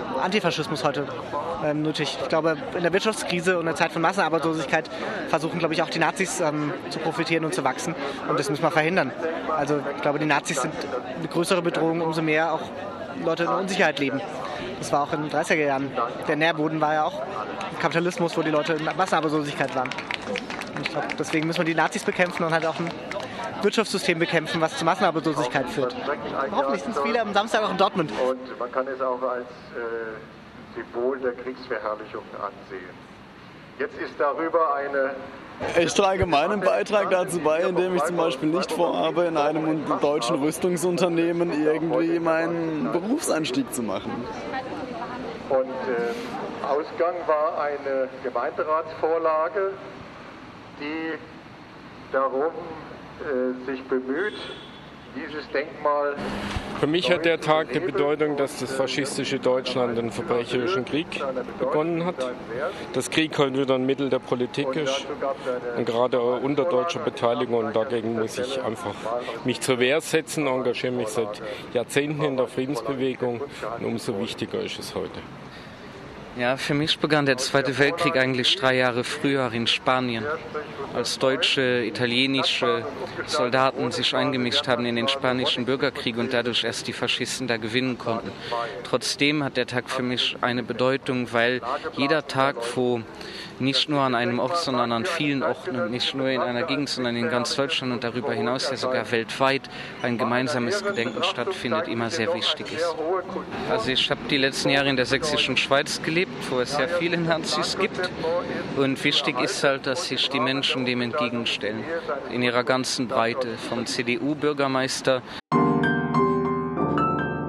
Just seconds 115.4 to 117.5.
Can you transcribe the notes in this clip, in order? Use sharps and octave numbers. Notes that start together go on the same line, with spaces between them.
E2 D3 G3 A#3 C6
G6
E2 C3 G3 C6
C6
E1 D2 D3 F3 D6
E6
G6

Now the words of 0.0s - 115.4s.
Antifaschismus heute ähm, nötig. Ich glaube, in der Wirtschaftskrise und der Zeit von Massenarbeitslosigkeit versuchen, glaube ich, auch die Nazis ähm, zu profitieren und zu wachsen. Und das müssen wir verhindern. Also ich glaube, die Nazis sind eine größere Bedrohung, umso mehr auch Leute in Unsicherheit leben. Das war auch in den 30er Jahren. Der Nährboden war ja auch Kapitalismus, wo die Leute in Massenarbeitslosigkeit waren. Und ich glaube, deswegen müssen wir die Nazis bekämpfen und halt auch ein Wirtschaftssystem bekämpfen, was zu Massenarbeitslosigkeit führt. Hoffentlich sind es viele am Samstag auch in Dortmund. Und man kann es auch als äh, Symbol der Kriegsverherrlichung ansehen. Jetzt ist darüber eine ich trage meinen Beitrag dazu bei, indem ich zum Beispiel nicht vorhabe, in einem deutschen Rüstungsunternehmen irgendwie meinen Berufseinstieg zu machen. Und äh, Ausgang war eine Gemeinderatsvorlage, die darum sich bemüht, dieses Denkmal. Für mich hat der Tag die Bedeutung, dass das faschistische Deutschland einen verbrecherischen Krieg begonnen hat. Dass Krieg heute wieder ein Mittel der Politik ist und gerade unter deutscher Beteiligung. Und dagegen muss ich einfach mich zur Wehr setzen, engagiere mich seit Jahrzehnten in der Friedensbewegung und umso wichtiger ist es heute. Ja, für mich begann der Zweite Weltkrieg eigentlich drei Jahre früher in Spanien, als deutsche, italienische Soldaten sich eingemischt haben in den spanischen Bürgerkrieg und dadurch erst die Faschisten da gewinnen konnten. Trotzdem hat der Tag für mich eine Bedeutung, weil jeder Tag, wo nicht nur an einem Ort, sondern an vielen Orten und nicht nur in einer Gegend, sondern in ganz Deutschland und darüber hinaus ja sogar weltweit ein gemeinsames Gedenken stattfindet, immer sehr wichtig ist. Also ich habe die letzten Jahre in der sächsischen Schweiz gelebt lebt, wo es sehr viele Nazis gibt. Und wichtig ist halt, dass sich die Menschen dem entgegenstellen. In ihrer ganzen Breite, vom CDU-Bürgermeister